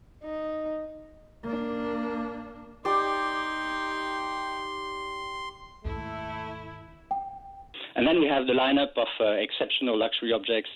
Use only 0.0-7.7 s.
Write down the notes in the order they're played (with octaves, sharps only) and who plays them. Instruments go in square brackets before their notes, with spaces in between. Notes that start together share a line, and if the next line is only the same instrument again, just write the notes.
[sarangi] D#4
[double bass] A#3 D4
[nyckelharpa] D#4 G5 [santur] G4 D5 [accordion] C6
[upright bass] D#2 G#2 [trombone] A3 [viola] E4
[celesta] G5